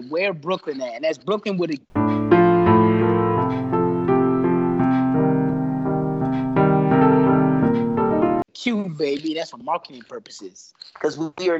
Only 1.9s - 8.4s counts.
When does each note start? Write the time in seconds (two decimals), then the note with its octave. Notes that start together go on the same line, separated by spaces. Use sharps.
1.96 A2 D4
2.31 F3 F4
2.66 A2 A4
3.01 F3 A#4
3.37 C3 A4
3.72 F3 A4
4.08 C3 G4
4.44 F3
4.79 C3
5.14 D#3 G3 A#4
5.50 C3
5.85 D#3 G3
6.21 C3
6.56 D#3 G3
6.91 C3 A#4
7.01 A4
7.11 A#4
7.27 D#3 G3 A4
7.62 A#2 A#4
7.97 G3 A4
8.11 D#4
8.22 F4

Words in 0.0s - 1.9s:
Where Brooklyn at, and that's Brooklyn with a